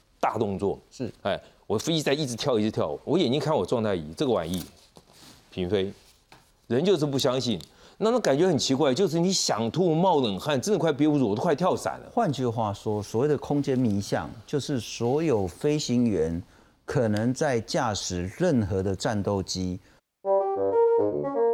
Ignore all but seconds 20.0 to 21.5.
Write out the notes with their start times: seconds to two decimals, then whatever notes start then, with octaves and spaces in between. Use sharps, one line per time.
20.25 G3
20.40 G4
20.56 G2
20.72 A#4
20.86 A#4
20.98 G#2
21.11 D2
21.23 C#4
21.35 A#3